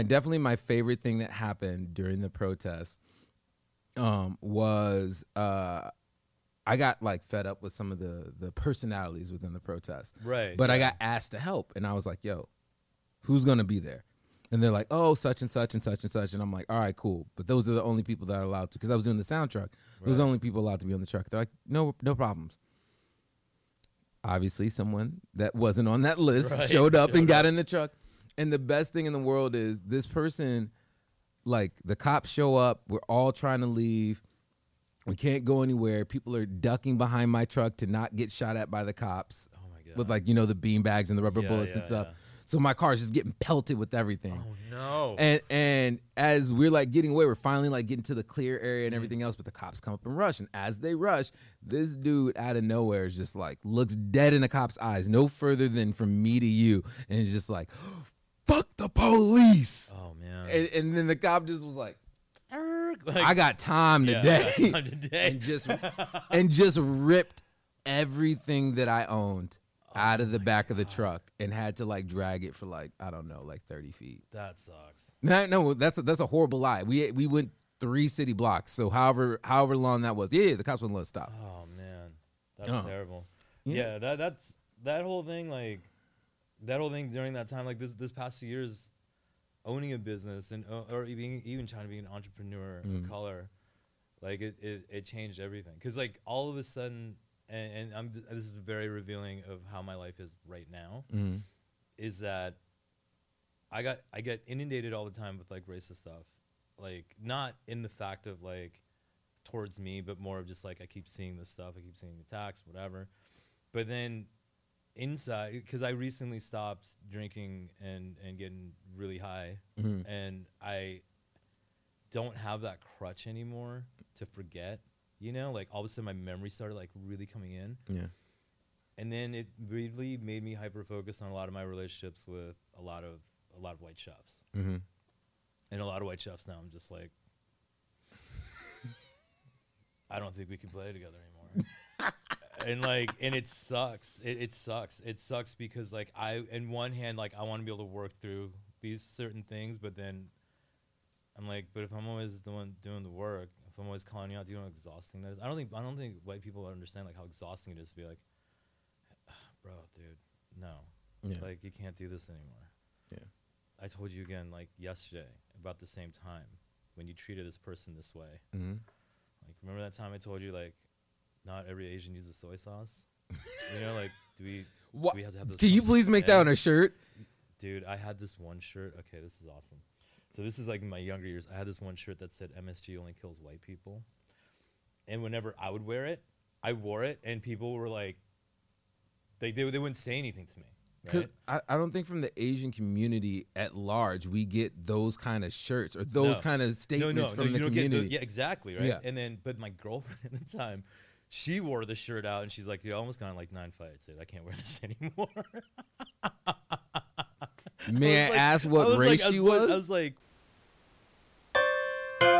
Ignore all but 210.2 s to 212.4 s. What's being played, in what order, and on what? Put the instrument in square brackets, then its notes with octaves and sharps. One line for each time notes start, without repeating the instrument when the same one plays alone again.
[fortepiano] C5 D5 C#6 [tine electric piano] A6
[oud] F3 [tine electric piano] C6 F#6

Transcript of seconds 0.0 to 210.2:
definitely my favorite thing that happened during the protest um, was uh, I got like fed up with some of the the personalities within the protest. Right, But I got asked to help, and I was like, "Yo, who's gonna be there?" And they're like, "Oh, such and such and such and such," and I'm like, "All right, cool." But those are the only people that are allowed to, because I was doing the sound truck. Those are the only people allowed to be on the truck. They're like, "No, no problems." Obviously, someone that wasn't on that list Right, showed up and got up. in the truck. And the best thing in the world is this person, like the cops show up. We're all trying to leave. We can't go anywhere. People are ducking behind my truck to not get shot at by the cops Oh my god. with like you know the bean bags and the rubber Yeah, bullets and stuff. yeah. So my car's just getting pelted with everything. Oh no. And and as we're like getting away, we're finally like getting to the clear area Mm-hmm. and everything else, but the cops come up and rush. And as they rush, this dude out of nowhere is just like looks dead in the cop's eyes, no further than from me to you, and is just like, "Fuck the police!" oh man. And, and then the cop just was like, like- "I got time today," I got time today. and just and just ripped everything that I owned out of the back of the truck and had to like drag it for like I don't know, like thirty feet. that sucks. No, no, that's a, that's a horrible lie. We we went three city blocks, so however however long that was. Yeah, the cops wouldn't let us stop. Oh man, that's Oh. terrible. Yeah. Yeah. that that's that whole thing. Like that whole thing during that time. Like this this past few years, owning a business and uh, or even even trying to be an entrepreneur Mm. of color, like it, it it changed everything. Cause like all of a sudden, and, and I'm this is very revealing of how my life is right now. Mhm. is that I got I get inundated all the time with like racist stuff. Like not in the fact of like towards me, but more of just like I keep seeing this stuff, I keep seeing the attacks, whatever. But then inside because I recently stopped drinking and and getting really high Mhm. and I don't have that crutch anymore to forget. You know, like all of a sudden my memory started like really coming in Yeah. and then it really made me hyper focused on a lot of my relationships with a lot of a lot of white chefs hmm and a lot of white chefs now. I'm just like, I don't think we can play together anymore. and like, and it sucks. It, it sucks. It sucks because like I, in one hand, like I want to be able to work through these certain things, but then I'm like, but if I'm always the one doing the work, I'm always calling you out, do you know how exhausting that is? I don't think I don't think white people understand like how exhausting it is to be like, bro, dude, no, Yeah. like you can't do this anymore. Yeah. I told you again, like yesterday, about the same time when you treated this person this way. hmm Like, remember that time I told you like, not every Asian uses soy sauce. you know, like, do we? What? do we have to have those Can you please make that on a shirt? Dude, I had this one shirt. Okay, this is awesome. So this is like in my younger years. I had this one shirt that said MSG only kills white people. And whenever I would wear it, I wore it, and people were like, they they, they wouldn't say anything to me. Right? I, I don't think from the Asian community at large we get those kind of shirts or those No. kind of statements from you the community. the- yeah, exactly, right? Yeah. And then, but my girlfriend at the time, she wore the shirt out, and she's like, "Dude, I almost got in like nine fights. Dude, I can't wear this anymore." May I, like- ask I what was race like, she was? was, I was like,